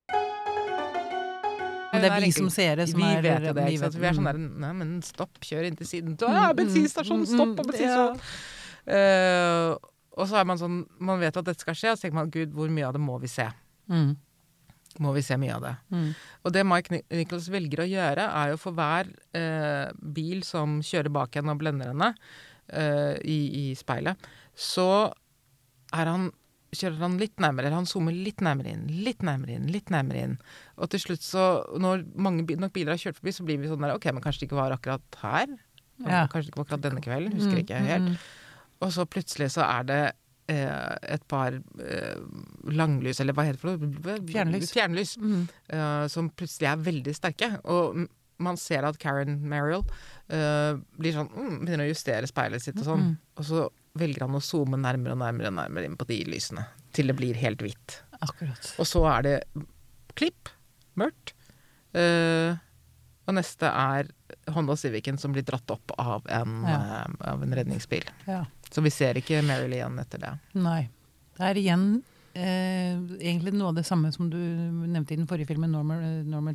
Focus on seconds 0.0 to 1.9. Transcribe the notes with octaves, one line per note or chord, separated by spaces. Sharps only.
F#5
G#4 G#5
G#4 G#5
G#4 G#5
F#4 F#5
D4 D5
F4 F5
F#4 F#5
G#4 G#5
F#4 F#5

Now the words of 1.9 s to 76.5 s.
Nei, Det er vi ikke- som seere som vi er- vet det, vi vet- Vi er sånn mm. der Nei, men stopp, kjør inn til siden. Ja, bensinstasjon, stopp på mm, bensinstasjon! Uh, og så er man sånn Man vet at dette skal skje, og så tenker man gud, hvor mye av det må vi se? Mm. Må vi se mye av det. Mm. Og det Mike Nichols velger å gjøre, er jo for hver eh, bil som kjører bak henne og blender henne eh, i, i speilet, så han kjører han litt nærmere, eller han zoomer litt nærmere inn, litt nærmere inn, litt nærmere inn. Og til slutt så, når mange nok biler har kjørt forbi, så blir vi sånn der, ok, men kanskje det ikke var akkurat her? Ja. Kanskje det ikke var akkurat denne kvelden? Husker ikke helt. Og så plutselig så er det et par eh, langlys, eller hva heter det for noe? Fjernlys. Fjernlys eh, som plutselig er veldig sterke. Og man ser at Karen Merrill eh, blir sånn, mm, begynner å justere speilet sitt og sånn. Og så velger han å zoome nærmere og nærmere og nærmere inn på de lysene. Til det blir helt hvitt. Akkurat. Og så er det klipp, mørkt. eh, og neste er Honda Civicen som blir dratt opp av en, Ja. eh, av en redningsbil. Ja. Så vi ser ikke Mary Lee igjen etter det. Nei. Det er igjen eh, egentlig noe av det samme som du nevnte i den forrige filmen, Norma, Norma